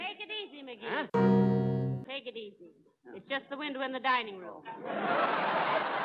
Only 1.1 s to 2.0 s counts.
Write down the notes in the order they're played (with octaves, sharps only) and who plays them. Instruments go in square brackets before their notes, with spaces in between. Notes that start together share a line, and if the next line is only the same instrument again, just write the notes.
[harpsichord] F#2 [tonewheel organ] C3 [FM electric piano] G3 [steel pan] A#4